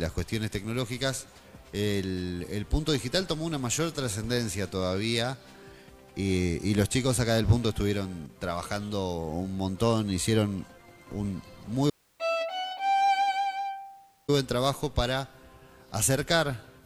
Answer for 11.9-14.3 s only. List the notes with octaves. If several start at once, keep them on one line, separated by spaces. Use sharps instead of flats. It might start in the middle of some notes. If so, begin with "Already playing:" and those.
E5
F#5
G5